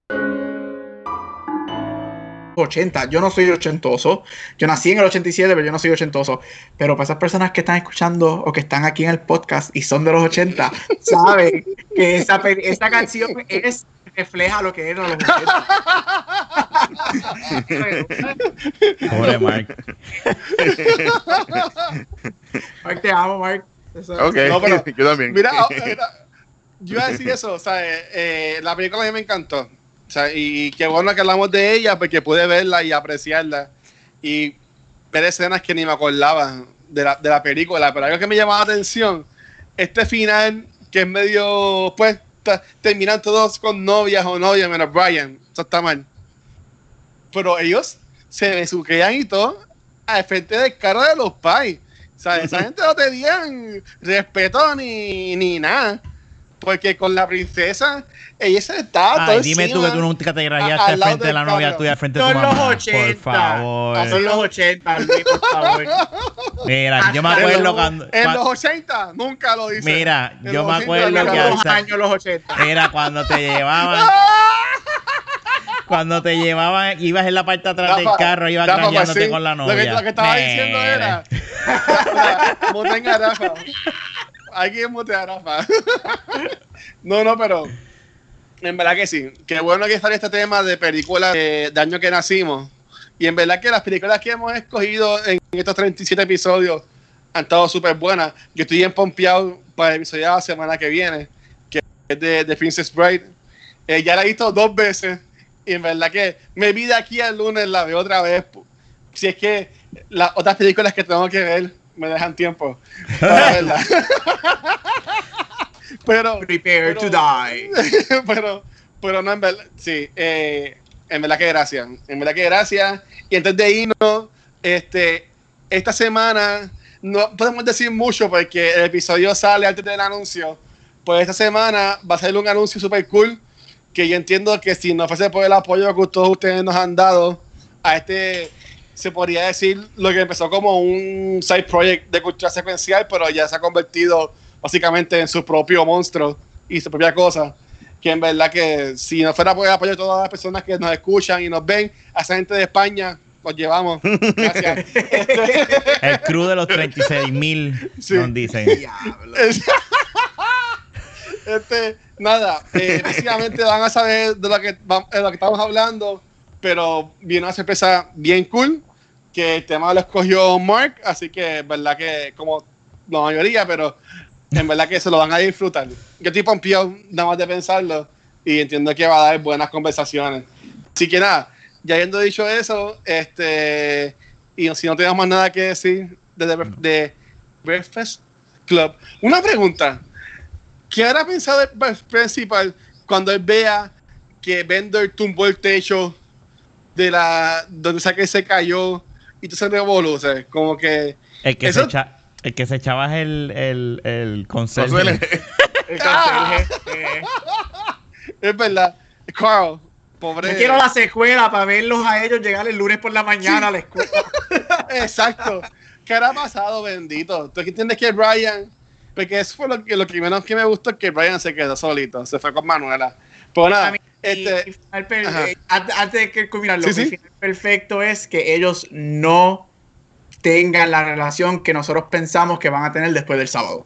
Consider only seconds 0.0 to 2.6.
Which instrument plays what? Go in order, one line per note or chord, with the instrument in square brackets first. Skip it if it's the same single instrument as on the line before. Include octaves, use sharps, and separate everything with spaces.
[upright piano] G#3 C#4 [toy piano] C5
[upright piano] B5 D6
[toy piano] D#4
[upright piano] A1 F#7